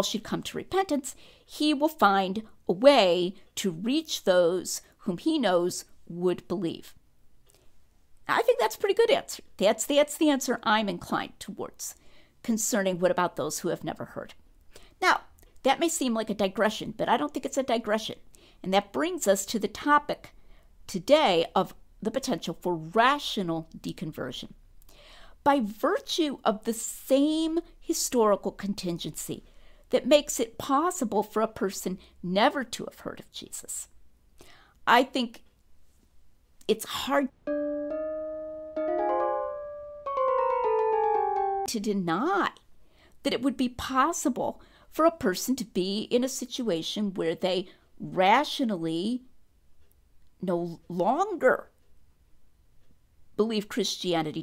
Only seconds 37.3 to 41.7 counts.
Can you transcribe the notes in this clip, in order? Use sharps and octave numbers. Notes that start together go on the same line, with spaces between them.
D4 D5
D#4 D#5
D#4 D#5
F4 F5
G#4 G#5
C5 C6
D5 D6
C#5 C#6
C5 C6
B4 B5
A#4 A#5
B4 B5
A4 A5
A4 A5
G#4 G#5
G#4 G#5
G4 G5
G4 G5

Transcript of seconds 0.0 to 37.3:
should come to repentance, he will find a way to reach those whom he knows would believe. I think that's a pretty good answer. That's, that's the answer I'm inclined towards concerning what about those who have never heard. Now, that may seem like a digression, but I don't think it's a digression. And that brings us to the topic today of the potential for rational deconversion by virtue of the same historical contingency that makes it possible for a person never to have heard of Jesus. I think it's hard